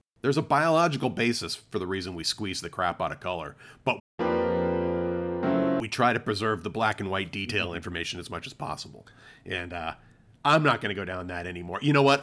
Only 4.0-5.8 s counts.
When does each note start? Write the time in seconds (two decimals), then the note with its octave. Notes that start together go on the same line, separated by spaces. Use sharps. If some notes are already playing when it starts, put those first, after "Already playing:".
4.19 F2 F3 A#3 D4 G4 B4
5.43 F#2 C#3 F#3 A3 C4 E4